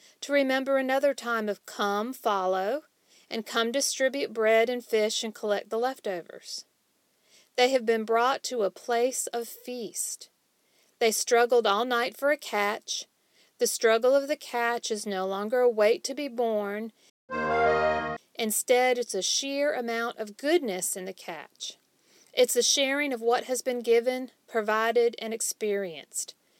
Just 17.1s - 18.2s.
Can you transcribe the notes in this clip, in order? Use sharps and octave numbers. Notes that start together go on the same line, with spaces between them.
D#2 D#3 A#3 C5
F5
D#5